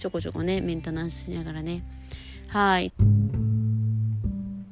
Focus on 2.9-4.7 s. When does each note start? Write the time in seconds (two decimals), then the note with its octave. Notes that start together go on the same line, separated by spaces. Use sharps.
2.99 G#2 C#3
3.34 A2
4.24 G3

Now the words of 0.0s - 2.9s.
ちょこちょこねメンテナンスしながらね。はい。